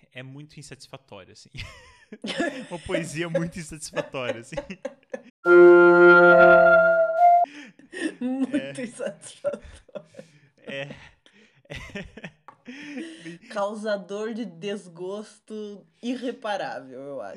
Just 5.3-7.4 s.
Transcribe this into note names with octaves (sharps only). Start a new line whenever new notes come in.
F3 F4 F6
E5
F5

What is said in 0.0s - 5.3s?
é muito insatisfatório, assim. Uma poesia muito insatisfatória, assim.